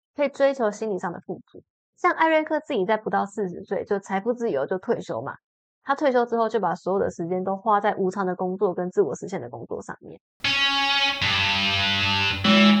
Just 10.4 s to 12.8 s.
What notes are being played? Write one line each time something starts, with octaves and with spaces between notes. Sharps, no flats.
C#4
G2
E3 G#3